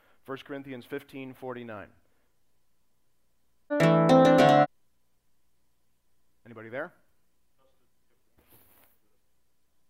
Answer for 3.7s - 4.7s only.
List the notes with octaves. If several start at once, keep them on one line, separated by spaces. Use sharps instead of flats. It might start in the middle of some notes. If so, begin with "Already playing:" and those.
Already playing: D4
E3 A3
C4
D4
D3 A3 D4
D4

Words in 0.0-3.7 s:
1 Corinthians 15 49.